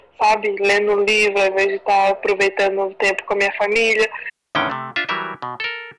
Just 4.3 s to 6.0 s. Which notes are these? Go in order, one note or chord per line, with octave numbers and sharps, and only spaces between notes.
E2 A2 D3 D#3 C#4 G5
C3 A3
D4 F4 E5
E3 F#3 G3 A#4 E5
B2
A4 A#4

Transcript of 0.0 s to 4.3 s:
sabe, lendo um livro, ao invés de estar tá aproveitando o tempo com a minha família.